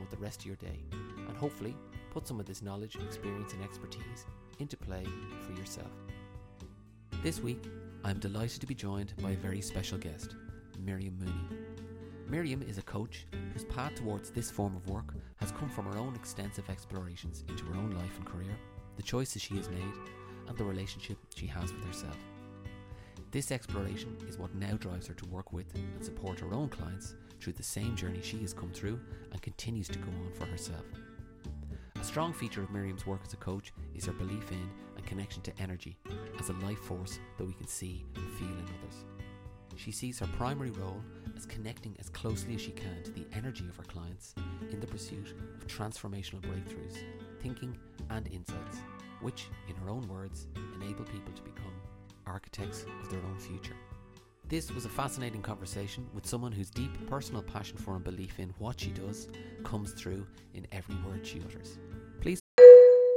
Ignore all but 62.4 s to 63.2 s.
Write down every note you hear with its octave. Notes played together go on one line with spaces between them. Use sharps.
B4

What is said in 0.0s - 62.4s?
with the rest of your day, and hopefully put some of this knowledge, experience, and expertise into play for yourself. This week, I'm delighted to be joined by a very special guest, Miriam Mooney. Miriam is a coach whose path towards this form of work has come from her own extensive explorations into her own life and career, the choices she has made, and the relationship she has with herself. This exploration is what now drives her to work with and support her own clients through the same journey she has come through and continues to go on for herself. A strong feature of Miriam's work as a coach is her belief in and connection to energy as a life force that we can see and feel in others. She sees her primary role as connecting as closely as she can to the energy of her clients in the pursuit of transformational breakthroughs, thinking, and insights, which, in her own words, enable people to become architects of their own future. This was a fascinating conversation with someone whose deep personal passion for and belief in what she does comes through in every word she utters. Please